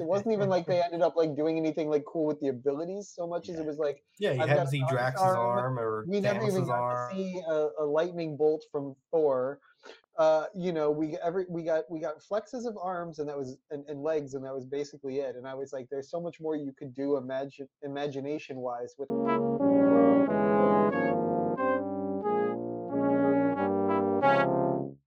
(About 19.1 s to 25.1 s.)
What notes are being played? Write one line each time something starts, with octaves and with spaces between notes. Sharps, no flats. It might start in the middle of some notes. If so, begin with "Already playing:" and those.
Already playing: C#2 C#3 A#3
E4
A#1 G#2 G3 C#4
A#3 A#4
G1 G2 E3 G#3 C#4
C4 C5
G#1 G2 F3 A#3 C#4 C#5
G2 G3 C4 C#4 C5
A#1 A#2 F3 G#3 G#4
A#1 A#2 G#3 C#4
G#3 G#4
G2 G3 A#3 C#4
E4
C#2 C3 F3 C#4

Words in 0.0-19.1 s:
it wasn't even like they ended up like doing anything like cool with the abilities so much as it was like Yeah, you had to see Drax's arm. arm or we never even got arm. to see a, a lightning bolt from Thor. Uh, you know, we every we got we got flexes of arms and that was and, and legs and that was basically it. And I was like, there's so much more you could do imagine imagination wise with